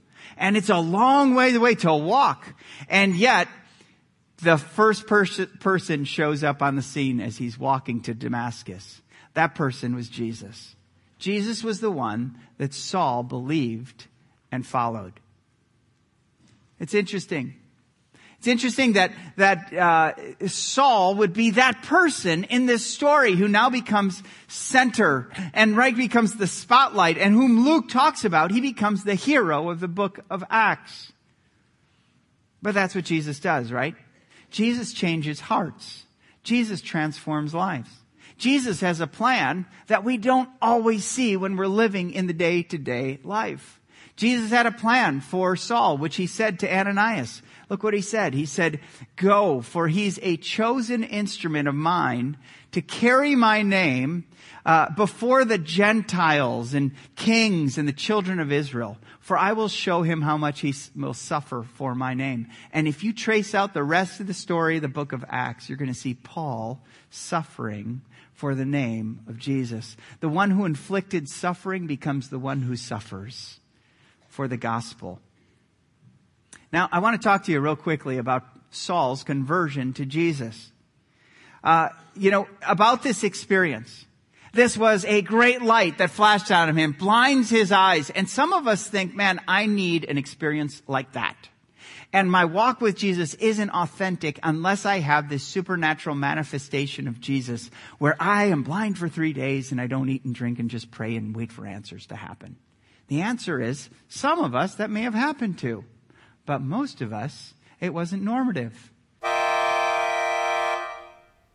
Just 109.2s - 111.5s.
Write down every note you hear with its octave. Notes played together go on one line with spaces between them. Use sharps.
F4 A#4 D#5 E5 G5 D6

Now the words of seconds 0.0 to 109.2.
And it's a long way way to walk. And yet, the first pers- person shows up on the scene as he's walking to Damascus. That person was Jesus. Jesus was the one that Saul believed and followed. It's interesting. It's interesting that, that uh, Saul would be that person in this story who now becomes center and right becomes the spotlight and whom Luke talks about. He becomes the hero of the book of Acts. But that's what Jesus does, right? Jesus changes hearts. Jesus transforms lives. Jesus has a plan that we don't always see when we're living in the day to day life. Jesus had a plan for Saul, which he said to Ananias. Look what he said. He said, go, for he's a chosen instrument of mine to carry my name uh, before the Gentiles and kings and the children of Israel. For I will show him how much he will suffer for my name. And if you trace out the rest of the story the book of Acts, you're going to see Paul suffering for the name of Jesus. The one who inflicted suffering becomes the one who suffers for the gospel. Now, I want to talk to you real quickly about Saul's conversion to Jesus. Uh, you know, about this experience. This was a great light that flashed out of him, blinds his eyes. And some of us think, man, I need an experience like that. And my walk with Jesus isn't authentic unless I have this supernatural manifestation of Jesus where I am blind for three days and I don't eat and drink and just pray and wait for answers to happen. The answer is some of us that may have happened to, but most of us it wasn't normative.